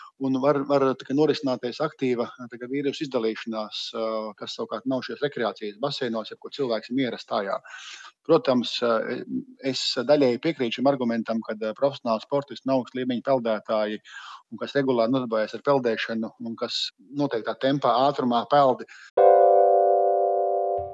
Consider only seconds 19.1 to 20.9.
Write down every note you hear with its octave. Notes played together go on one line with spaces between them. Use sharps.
G4 B4 C5 D5 F5 F#5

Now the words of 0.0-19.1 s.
un var, var norisināties aktīva vīrusu izdalīšanās, kas savukārt nav šīs rekreācijas baseinos, ja kur cilvēks ir miera stājā. Protams, es daļēji piekrītu šim argumentam, ka profesionāli sportisti nav augsta līmeņa peldētāji, un kas regulāri nodarbojas ar peldēšanu, un kas noteiktā tempā, ātrumā peldi.